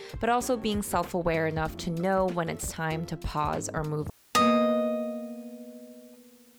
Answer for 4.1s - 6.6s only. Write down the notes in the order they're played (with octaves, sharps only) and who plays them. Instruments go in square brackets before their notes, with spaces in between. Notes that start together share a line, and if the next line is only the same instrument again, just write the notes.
[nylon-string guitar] A#3 B3 [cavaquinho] D#5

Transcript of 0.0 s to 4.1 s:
but also being self aware enough to know when it's time to pause or move